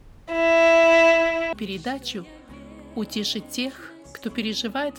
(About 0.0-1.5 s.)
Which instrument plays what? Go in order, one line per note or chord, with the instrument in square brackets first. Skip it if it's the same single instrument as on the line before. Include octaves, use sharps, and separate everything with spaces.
[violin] E4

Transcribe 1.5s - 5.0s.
передачу утешить тех, кто переживает